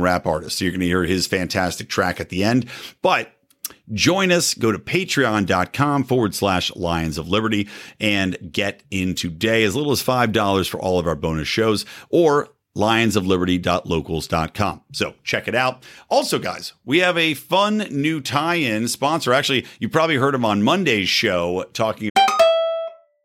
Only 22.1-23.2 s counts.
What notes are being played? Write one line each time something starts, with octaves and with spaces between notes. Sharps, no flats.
G5
D#6
E5